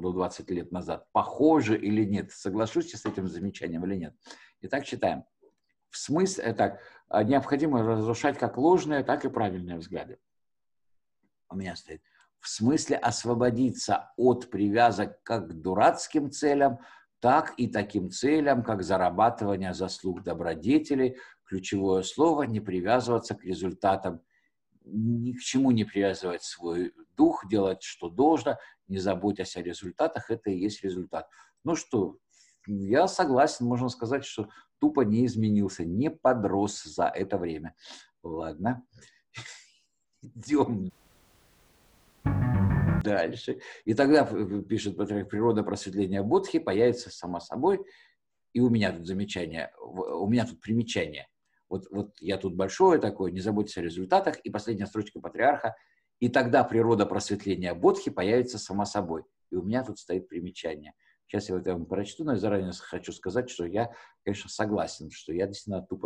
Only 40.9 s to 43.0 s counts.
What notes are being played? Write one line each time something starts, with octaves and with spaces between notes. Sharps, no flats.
G1 C#4
B2
G2 F#3
F#1 E2 G2
A1 G2 E3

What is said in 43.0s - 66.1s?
дальше. И тогда, пишет Патриарх, природа просветления Бодхи появится само собой. И у меня тут замечание, у меня тут примечание. Вот, вот я тут большое такое, не заботьтесь о результатах. И последняя строчка Патриарха. И тогда природа просветления Бодхи появится сама собой. И у меня тут стоит примечание. Сейчас я это вам прочту, но я заранее хочу сказать, что я, конечно, согласен, что я действительно тупо